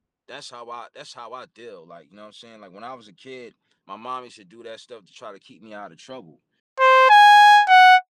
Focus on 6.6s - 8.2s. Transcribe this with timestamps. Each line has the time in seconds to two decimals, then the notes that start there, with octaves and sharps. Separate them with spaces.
6.80 C5
7.10 G#5
7.69 F#5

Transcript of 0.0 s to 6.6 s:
that's how I that's how I deal. Like, you know what I'm saying? Like when I was a kid, my mom used to do that stuff to try to keep me out of trouble.